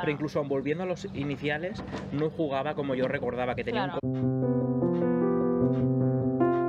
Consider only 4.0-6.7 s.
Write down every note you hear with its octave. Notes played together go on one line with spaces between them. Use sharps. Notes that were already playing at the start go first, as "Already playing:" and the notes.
C3
C3
B3
B3
F3
B3
G4
B3
C3
C3
C3
C3
F4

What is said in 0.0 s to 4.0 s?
Pero incluso volviendo a los iniciales, no jugaba como yo recordaba, que tenía Claro.